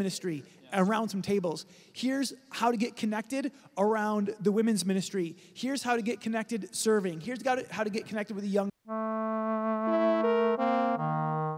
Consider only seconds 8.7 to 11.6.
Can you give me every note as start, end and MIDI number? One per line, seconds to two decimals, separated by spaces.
8.88 10.55 57
9.87 10.19 64
10.23 10.53 70
10.58 10.93 58
10.58 10.93 60
10.98 11.54 51
10.98 11.35 58